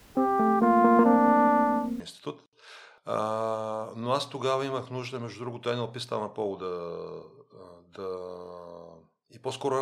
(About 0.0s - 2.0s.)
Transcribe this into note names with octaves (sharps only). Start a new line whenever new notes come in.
C4 G4
A3
A#3 F4
A#3
A#3
C4 D4